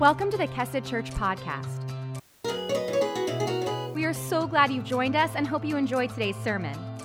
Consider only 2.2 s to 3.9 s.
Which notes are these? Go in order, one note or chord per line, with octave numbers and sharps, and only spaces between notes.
A#4
F#2 G#4 B4
C#5
B4 D#5
E3
C#5
G#4 B4
F#4
B2 E4 G#4
G#4
F#4 A#4
C#5
B2 G#4 B4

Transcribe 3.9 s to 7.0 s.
We are so glad you've joined us and hope you enjoyed today's sermon.